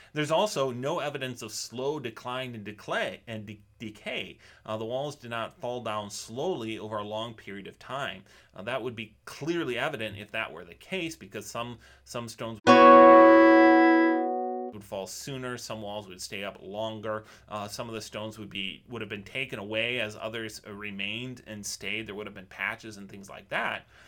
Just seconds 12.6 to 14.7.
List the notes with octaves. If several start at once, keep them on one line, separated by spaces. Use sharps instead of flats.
B3 E4 F#4 C#5